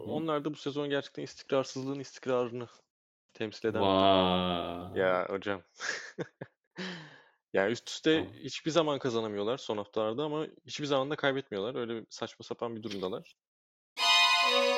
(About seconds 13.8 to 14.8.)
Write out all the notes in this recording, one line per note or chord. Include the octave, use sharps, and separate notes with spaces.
F5 A5 B5 C6 D#6 F#6
B3 C#5 D#6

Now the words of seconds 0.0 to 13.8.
onlar da bu sezon gerçekten istikrarsızlığın istikrarını temsil eden Vay. Ya hocam. Ya üst üste Tamam. hiçbir zaman kazanamıyorlar son haftalarda ama hiçbir zaman da kaybetmiyorlar. Öyle saçma sapan bir durumdalar.